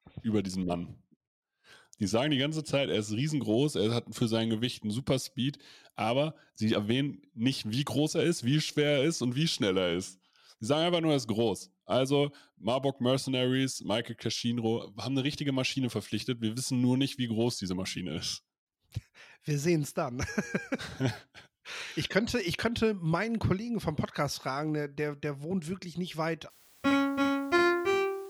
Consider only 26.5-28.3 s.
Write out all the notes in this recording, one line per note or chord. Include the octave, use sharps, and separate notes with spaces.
C#4
C#4
F4
G4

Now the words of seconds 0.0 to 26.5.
über diesen Mann. Die sagen die ganze Zeit, er ist riesengroß, er hat für sein Gewicht einen super Speed, aber sie erwähnen nicht, wie groß er ist, wie schwer er ist und wie schnell er ist. Sie sagen einfach nur, er ist groß. Also Marburg Mercenaries, Michael Cascinro haben eine richtige Maschine verpflichtet. Wir wissen nur nicht, wie groß diese Maschine ist. Wir sehen es dann. ich, könnte, ich könnte meinen Kollegen vom Podcast fragen, der, der, der wohnt wirklich nicht weit.